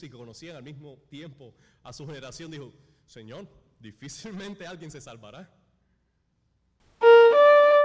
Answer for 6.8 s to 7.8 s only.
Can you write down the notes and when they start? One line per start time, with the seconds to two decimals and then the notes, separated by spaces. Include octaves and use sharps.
7.03 A#4
7.35 D5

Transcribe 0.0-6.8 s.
y que conocían al mismo tiempo a su generación, dijo, Señor, difícilmente alguien se salvará.